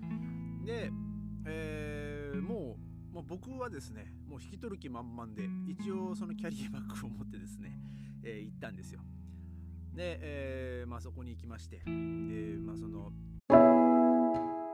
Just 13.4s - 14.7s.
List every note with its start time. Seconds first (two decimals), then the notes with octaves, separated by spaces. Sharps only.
13.50 B3 E4 G#4 C#5 E5